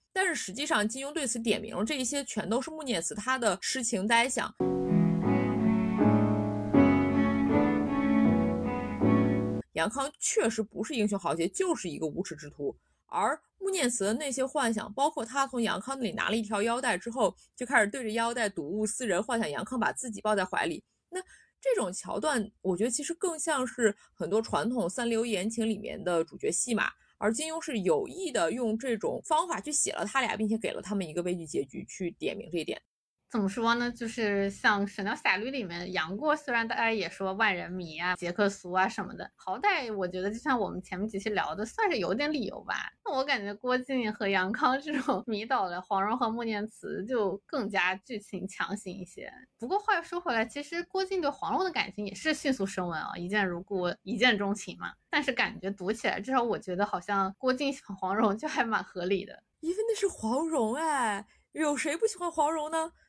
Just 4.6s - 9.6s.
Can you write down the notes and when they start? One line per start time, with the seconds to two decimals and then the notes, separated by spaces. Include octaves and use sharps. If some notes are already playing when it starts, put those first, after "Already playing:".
Already playing: C#3 F#3 B3 F#4
4.85 E3 G#3
5.23 A2 F#3 G#3 B3 C#4
5.60 F#3 A3
5.98 A2 G#3 D4 G#4
6.73 F#2 C#3 F#3 G#3 B3 C#4 G#4
7.11 A3 C#4
7.49 E2 D3 A3 B3 D4
7.87 A3 C#4
8.25 F#2 E3 B3
8.62 G#3 B3
9.01 A2 F#3 A3 B3 C#4 D4 G#4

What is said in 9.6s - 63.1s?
杨康确实不是英雄豪杰，就是一个无耻之徒。而穆念慈的那些幻想，包括他从杨康那里拿了一条腰带之后，就开始对着腰带睹物思人，幻想杨康把自己抱在怀里。那这种桥段，我觉得其实更像是很多传统三流言情里面的主角戏码，而金庸是有意的用这种方法去写了他俩，并且给了他们一个悲剧结局，去点明这一点。怎么说呢？就是像《神雕侠侣》里面杨过，虽然大家也说万人迷啊、杰克苏啊什么的，好歹我觉得就像我们前面几期聊的，算是有点理由吧。那我感觉郭靖和杨康这种迷倒了黄蓉和穆念慈，就更加剧情强行一些。不过话又说回来，其实郭靖对黄蓉的感情也是迅速升温啊，一见如故，一见钟情嘛。但是感觉读起来，至少我觉得好像郭靖喜欢黄蓉就还蛮合理的，因为那是黄蓉哎，有谁不喜欢黄蓉呢？